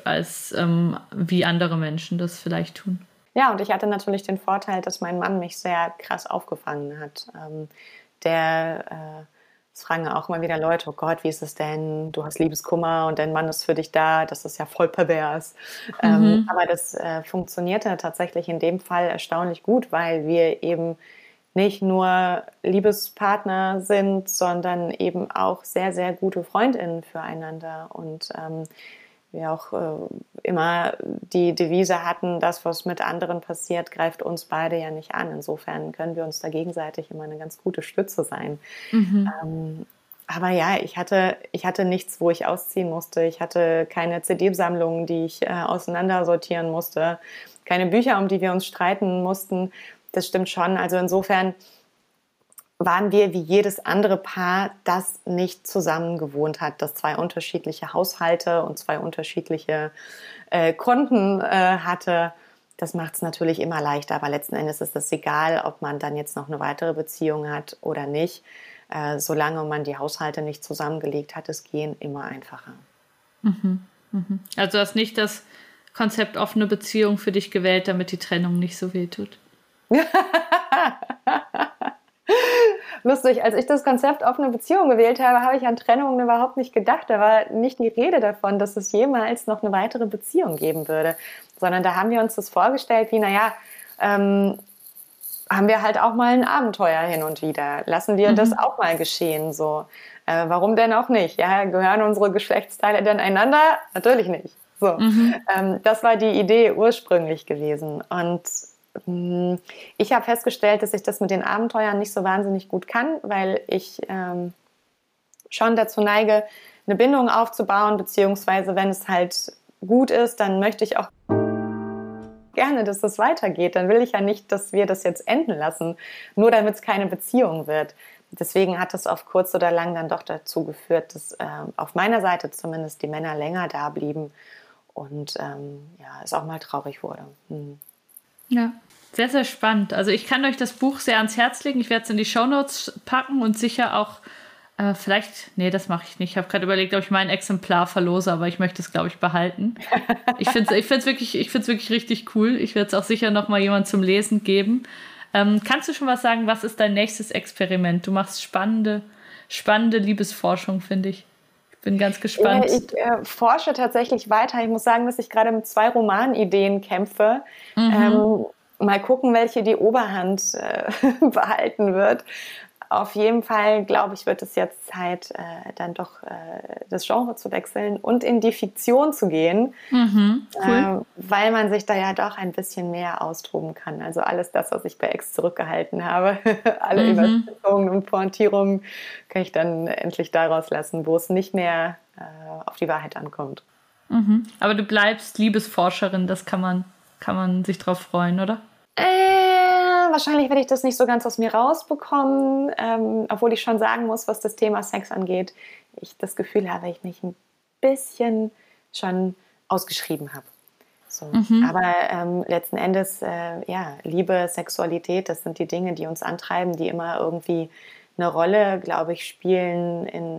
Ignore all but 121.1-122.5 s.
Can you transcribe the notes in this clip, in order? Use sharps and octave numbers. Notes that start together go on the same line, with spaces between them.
A2 A3 D#4 G4